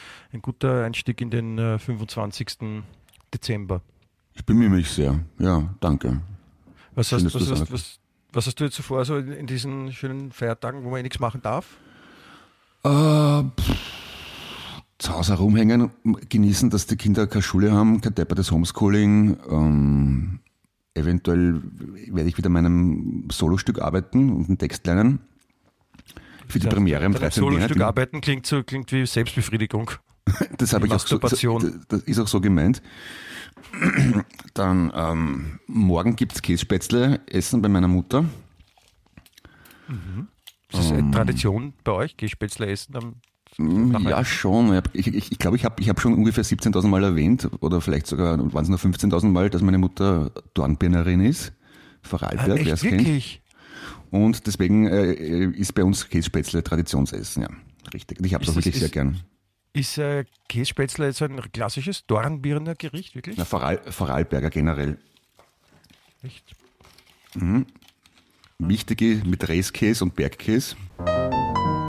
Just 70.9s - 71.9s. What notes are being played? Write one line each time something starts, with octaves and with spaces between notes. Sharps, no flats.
F2
D#5
C3
F#1 A5
F#1
B5
D#3